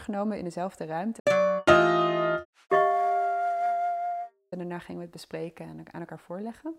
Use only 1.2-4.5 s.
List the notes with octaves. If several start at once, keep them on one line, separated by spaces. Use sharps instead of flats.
F#3 D5
E3 A3 F4 G4 D#5
G4 D#5 F5 C#6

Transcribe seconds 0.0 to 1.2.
genomen in dezelfde ruimte.